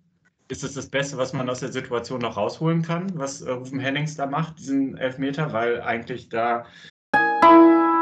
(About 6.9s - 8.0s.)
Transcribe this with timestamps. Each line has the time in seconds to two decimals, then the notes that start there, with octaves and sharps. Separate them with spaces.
7.14 G#5
7.42 E4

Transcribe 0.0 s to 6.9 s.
ist es das Beste, was man aus der Situation noch rausholen kann, was äh, Rufen Hennings da macht, diesen Elfmeter, weil eigentlich da